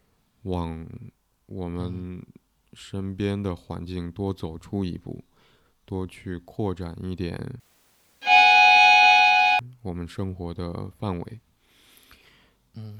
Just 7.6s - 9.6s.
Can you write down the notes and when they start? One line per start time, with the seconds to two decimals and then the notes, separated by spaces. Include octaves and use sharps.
8.24 F#5 G#5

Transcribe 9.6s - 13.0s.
我们生活的范围。嗯。